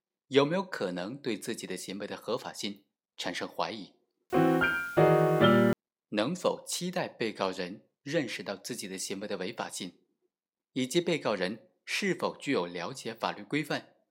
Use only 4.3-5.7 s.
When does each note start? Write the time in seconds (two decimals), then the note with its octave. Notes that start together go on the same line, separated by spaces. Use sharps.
4.33 E3 C4 F#4
4.61 F6 G6 D7
4.97 D#3 E3 D#4 F#4 G#4 D5
5.40 A#2 G3 D5 E6 F6 G7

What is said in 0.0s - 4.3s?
有没有可能对自己的行为的合法性产生怀疑，